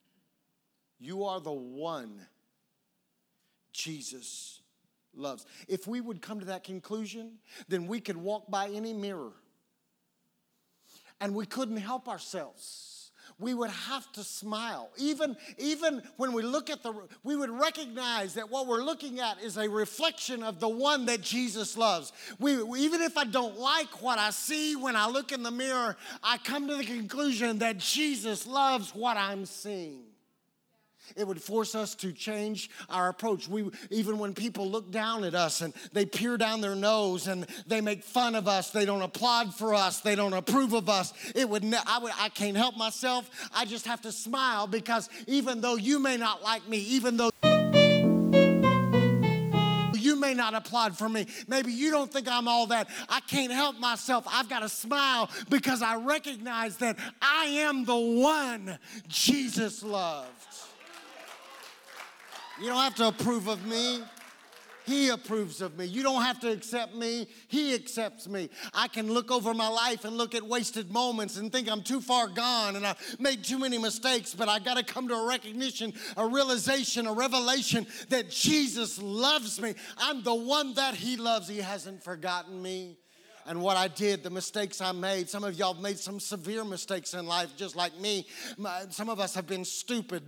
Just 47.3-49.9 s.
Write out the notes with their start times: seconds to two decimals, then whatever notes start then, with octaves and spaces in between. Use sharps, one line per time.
47.43 C3 F3 A3 D4 D#5
47.73 C3 F3 A3 D4 D5
48.03 F3 A3 C4 D#4
48.33 F3 A3 C4 D#4 C#5
48.63 B2 F#3 A#3 C5
48.93 B2 F#3 A#3 B4
49.23 C3 E3 G3 A4
49.52 C3 E3 G3 G#4